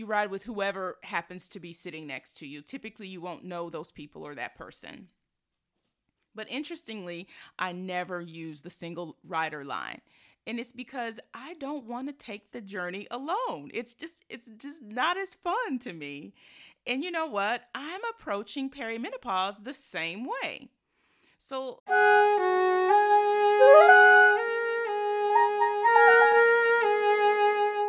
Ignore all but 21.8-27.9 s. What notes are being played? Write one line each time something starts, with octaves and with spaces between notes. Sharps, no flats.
G#4 F#5
F#4
G#4 G#5
C5
C#5
D#5
F5
F#5
A#4
G#4
G#5
A#5
A#5
A#4 A#5
G#5
F#5
G#5
A#4
G#4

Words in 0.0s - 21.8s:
ride with whoever happens to be sitting next to you. Typically you won't know those people or that person. But interestingly i never use the single rider line and it's because I don't want to take the journey alone. It's just it's just not as fun to me. And you know what? I'm approaching perimenopause the same way. So,